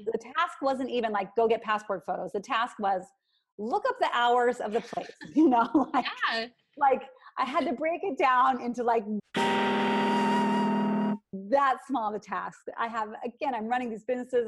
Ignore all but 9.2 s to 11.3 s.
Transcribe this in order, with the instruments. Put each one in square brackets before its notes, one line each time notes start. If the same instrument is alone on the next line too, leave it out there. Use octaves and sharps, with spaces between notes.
[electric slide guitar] G#3 B3 G4 [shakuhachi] A#5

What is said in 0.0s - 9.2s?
the task wasn't even like go get passport photos. The task was look up the hours of the place. You know, like, yeah. like I had to break it down into like